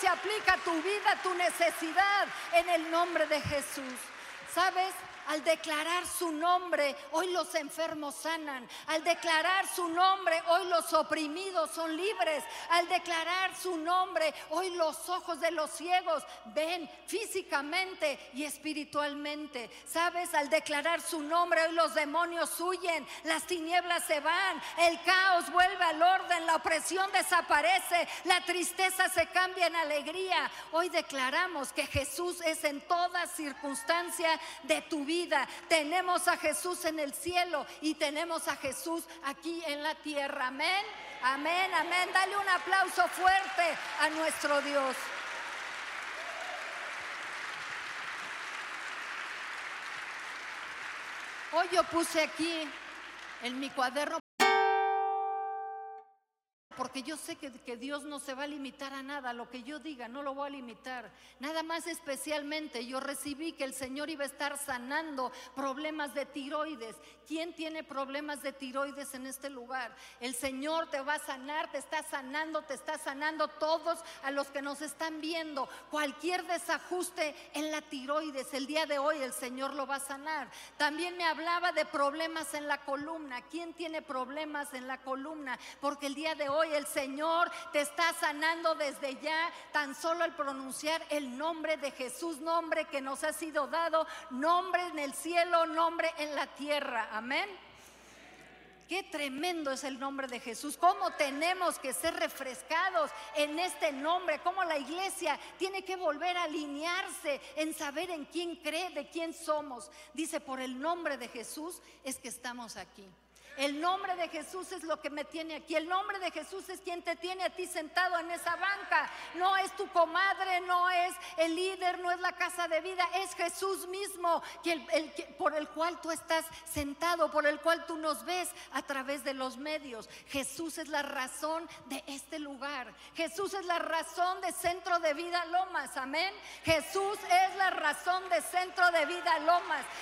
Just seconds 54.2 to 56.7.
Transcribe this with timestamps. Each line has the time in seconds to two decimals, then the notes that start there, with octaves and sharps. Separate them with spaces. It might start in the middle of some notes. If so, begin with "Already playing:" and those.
54.40 G4 A4 A#5